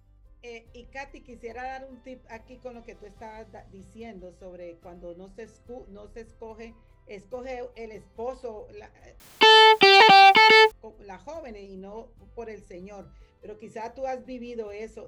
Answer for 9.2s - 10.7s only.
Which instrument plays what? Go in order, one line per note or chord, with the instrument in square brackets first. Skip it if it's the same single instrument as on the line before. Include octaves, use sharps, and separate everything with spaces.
[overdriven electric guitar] A4
G4
A4
G4
A4
A4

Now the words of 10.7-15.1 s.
la, joven y no por el Señor. Pero quizá tú has vivido eso.